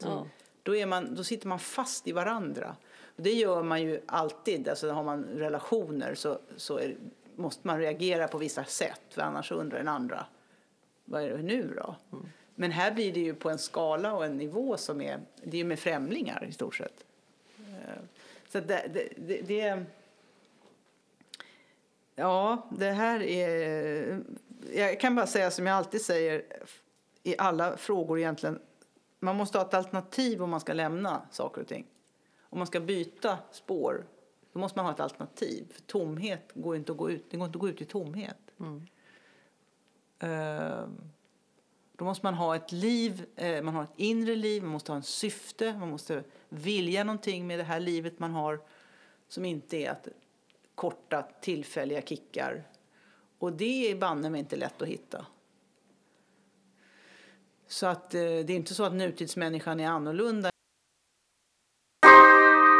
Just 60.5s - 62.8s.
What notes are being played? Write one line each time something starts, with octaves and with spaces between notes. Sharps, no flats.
D#4 G4 C5 D#5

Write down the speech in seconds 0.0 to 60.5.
Mm. Då, är man, då sitter man fast i varandra. Det gör man ju alltid. Alltså, har man relationer så, så är, måste man reagera på vissa sätt. För annars undrar den andra, vad är det nu då? Mm. Men här blir det ju på en skala och en nivå som är, det är ju med främlingar i stort sett. Eh, så det, det, det, det Ja, det här är... Jag kan bara säga som jag alltid säger i alla frågor egentligen. Man måste ha ett alternativ om man ska lämna saker och ting om man ska byta spår då måste man ha ett alternativ. För tomhet går inte att gå ut, det går inte att gå ut i tomhet. Mm. Uh, då måste man ha ett liv, uh, man har ett inre liv, man måste ha en syfte, man måste vilja någonting med det här livet man har som inte är att korta tillfälliga kickar. Och det är banne mig inte lätt att hitta. Så att, eh, det är inte så att nutidsmänniskan är annorlunda.